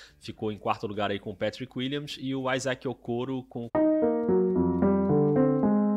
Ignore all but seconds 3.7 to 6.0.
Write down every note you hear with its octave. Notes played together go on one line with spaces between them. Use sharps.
D#4
A#3
F#3
F2
G3
D3
C4
G#3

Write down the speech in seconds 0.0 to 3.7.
Ficou em quarto lugar aí com o Patrick Williams e o Isaac Okoro com o